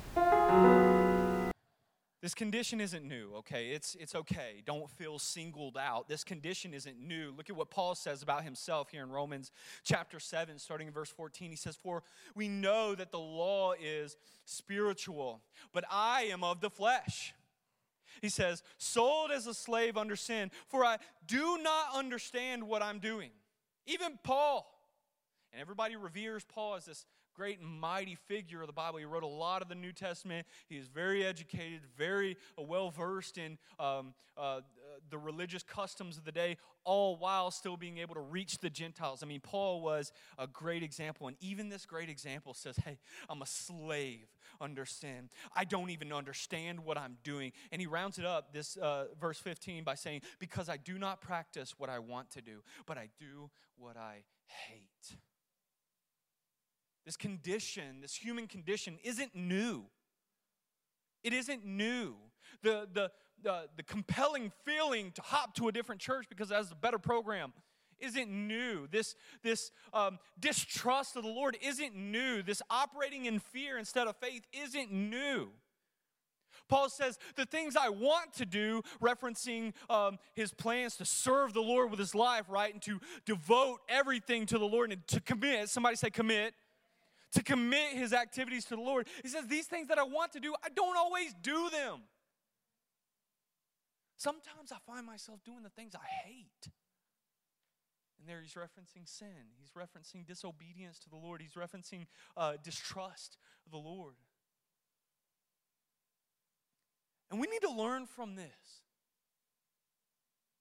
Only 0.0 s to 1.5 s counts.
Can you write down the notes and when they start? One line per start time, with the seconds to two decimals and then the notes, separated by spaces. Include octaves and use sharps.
0.16 F4
0.32 G#4
0.49 F#3
0.64 B3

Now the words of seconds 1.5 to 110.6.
This condition isn't new, okay? It's, it's okay. Don't feel singled out. This condition isn't new. Look at what Paul says about himself here in Romans chapter 7, starting in verse 14. He says, For we know that the law is spiritual, but I am of the flesh. He says, Sold as a slave under sin, for I do not understand what I'm doing. Even Paul, and everybody reveres Paul as this great and mighty figure of the Bible. He wrote a lot of the New Testament. He is very educated, very uh, well versed in um, uh, the religious customs of the day, all while still being able to reach the Gentiles. I mean, Paul was a great example, and even this great example says, Hey, I'm a slave under sin. I don't even understand what I'm doing. And he rounds it up, this uh, verse 15, by saying, Because I do not practice what I want to do, but I do what I hate. This condition, this human condition, isn't new. It isn't new. The, the, the, the compelling feeling to hop to a different church because it has a better program isn't new. This, this um, distrust of the Lord isn't new. This operating in fear instead of faith isn't new. Paul says, The things I want to do, referencing um, his plans to serve the Lord with his life, right? And to devote everything to the Lord and to commit. Somebody say, commit to commit his activities to the Lord. He says, These things that I want to do, I don't always do them. Sometimes I find myself doing the things I hate. And there he's referencing sin. He's referencing disobedience to the Lord. He's referencing uh, distrust of the Lord. And we need to learn from this.